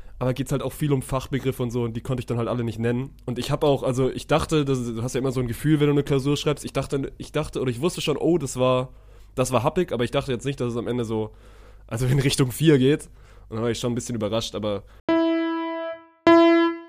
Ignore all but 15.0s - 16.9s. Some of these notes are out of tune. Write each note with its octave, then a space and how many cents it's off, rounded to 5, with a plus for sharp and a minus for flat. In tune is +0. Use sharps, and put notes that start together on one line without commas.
E4 -5
E4 +25